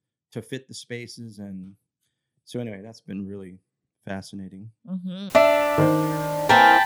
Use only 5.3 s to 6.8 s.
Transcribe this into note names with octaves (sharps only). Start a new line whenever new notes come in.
D4 E5
D#3 C5
E3 A#3 C4 A#4 G5 A5 B5